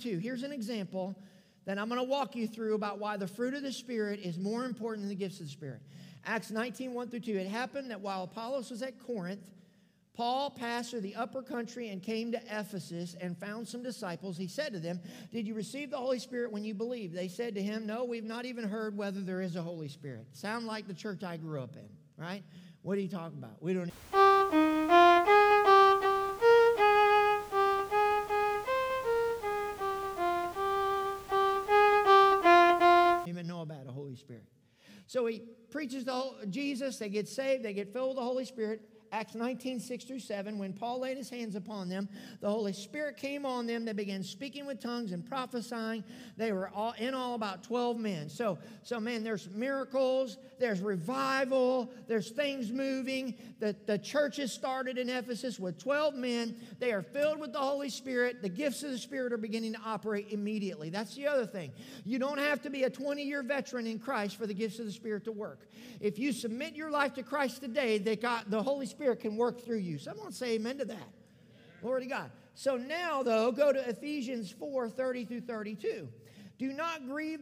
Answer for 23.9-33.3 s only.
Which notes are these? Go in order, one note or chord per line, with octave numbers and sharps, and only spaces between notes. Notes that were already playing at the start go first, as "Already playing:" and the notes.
G4
D#4
F4
G#4
G4
G4
A#4
G#4
G4
G#4
G#4
C5
A#4
G#4
G4
F4
G4
G4
G#4
G4
F4
F4